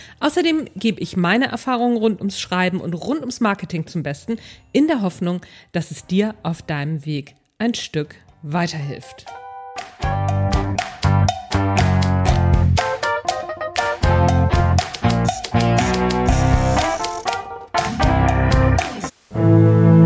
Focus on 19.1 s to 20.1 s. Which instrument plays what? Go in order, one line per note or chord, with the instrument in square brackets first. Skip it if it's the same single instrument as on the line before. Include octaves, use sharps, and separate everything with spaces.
[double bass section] A2 E3